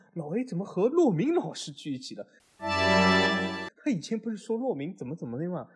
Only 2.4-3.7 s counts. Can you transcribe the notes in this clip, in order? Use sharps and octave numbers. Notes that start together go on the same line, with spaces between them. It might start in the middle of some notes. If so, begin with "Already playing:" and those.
F#2 G3 E4 D5 E5 A5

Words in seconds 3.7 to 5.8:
他以前不是说洛明怎么怎么的吗？